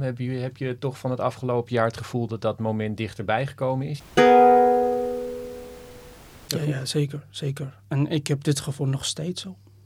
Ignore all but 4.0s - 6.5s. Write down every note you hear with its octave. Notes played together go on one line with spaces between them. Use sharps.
B3 G#4 A#4